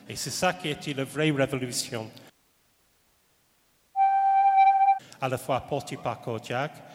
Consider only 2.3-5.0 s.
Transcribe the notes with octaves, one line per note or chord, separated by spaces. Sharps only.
G5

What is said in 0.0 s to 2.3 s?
Et c'est ça qui a été la vraie révolution,